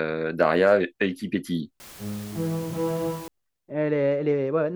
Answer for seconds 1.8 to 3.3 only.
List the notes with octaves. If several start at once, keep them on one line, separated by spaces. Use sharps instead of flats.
G#2
E3
E3